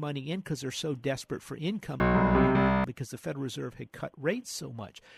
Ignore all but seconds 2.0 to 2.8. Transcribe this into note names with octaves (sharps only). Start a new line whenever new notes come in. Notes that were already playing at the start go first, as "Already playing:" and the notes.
Already playing: B1 F#4
C2
C3
C2